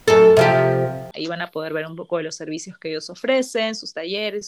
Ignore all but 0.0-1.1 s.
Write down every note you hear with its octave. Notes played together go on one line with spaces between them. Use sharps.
F#2 A4
C3 F3 G4